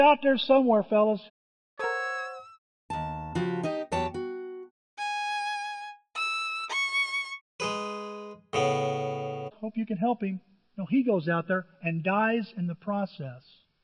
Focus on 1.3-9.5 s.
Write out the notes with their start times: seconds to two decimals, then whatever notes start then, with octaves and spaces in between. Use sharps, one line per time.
1.79 A4 A#4 C5 C#5 F#5 E6
2.90 D#2 A5
3.35 C#3 F3 F#4 G4
3.63 D#4 G4 D#5
3.92 E2 F#3 G4 C#5 A5
4.14 F#4
4.98 G#5
6.16 E6
6.70 C#6
7.60 G#3 G#4 B4
8.53 A2 C#3 B3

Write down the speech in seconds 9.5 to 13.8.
Hope you can help him. No, he goes out there and dies in the process